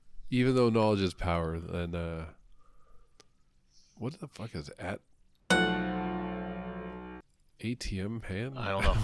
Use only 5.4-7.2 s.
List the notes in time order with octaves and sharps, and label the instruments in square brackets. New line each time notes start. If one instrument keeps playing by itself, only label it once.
[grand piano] B1 [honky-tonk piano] F3 A3 [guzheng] F#5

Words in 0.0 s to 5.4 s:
Even though knowledge is power, then uh, what the fuck is at